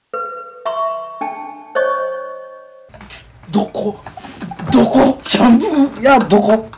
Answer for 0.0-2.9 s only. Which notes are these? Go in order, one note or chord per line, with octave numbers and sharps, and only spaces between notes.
B4
E5 A#5 C6 C#6
D4 G5 A5
C5 C#5 D#5 C#6